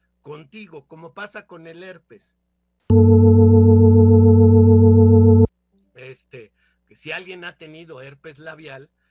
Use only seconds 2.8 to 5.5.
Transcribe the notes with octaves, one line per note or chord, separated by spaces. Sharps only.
G2 A#3 A4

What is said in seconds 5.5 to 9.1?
Este, que si alguien ha tenido herpes labial,